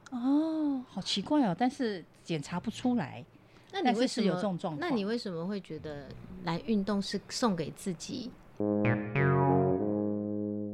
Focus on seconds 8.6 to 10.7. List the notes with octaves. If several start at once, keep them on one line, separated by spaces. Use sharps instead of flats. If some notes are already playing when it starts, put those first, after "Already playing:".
Already playing: G#2
A#2
F#2 C#3
F#2
G#2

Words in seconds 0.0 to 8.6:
哦，好奇怪哦，但是检查不出来。那你为什么有这种状况那你为什么会觉得来运动是送给自己